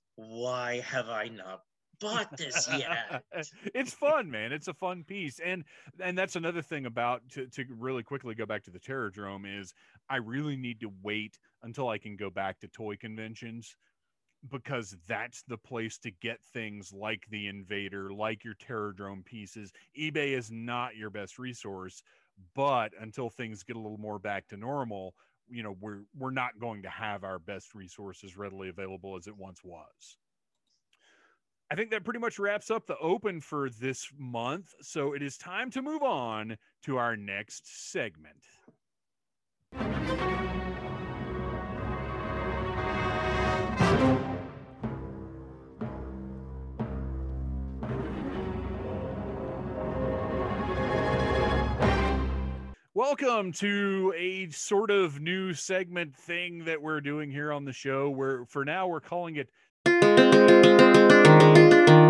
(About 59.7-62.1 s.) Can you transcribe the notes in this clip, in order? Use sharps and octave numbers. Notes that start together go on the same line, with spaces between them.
F4
G#3
C4
G#3
F4
G#3
C4
G#3
D4
D#3
G#3
F4
D4
D#3